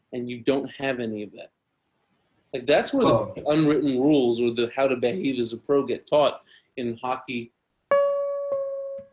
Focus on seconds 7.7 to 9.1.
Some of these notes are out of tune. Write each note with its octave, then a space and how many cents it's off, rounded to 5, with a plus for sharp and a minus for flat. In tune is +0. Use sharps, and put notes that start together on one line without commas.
C#5 +30
C#5 -20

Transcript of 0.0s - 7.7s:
and you don't have any of that like that's where Oh. the unwritten rules or the how to behave as a pro get taught in hockey